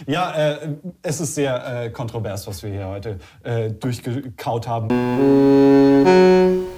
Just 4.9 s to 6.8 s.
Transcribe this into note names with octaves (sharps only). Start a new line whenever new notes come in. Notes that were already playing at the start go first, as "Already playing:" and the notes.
Already playing: B2
C#3
F#3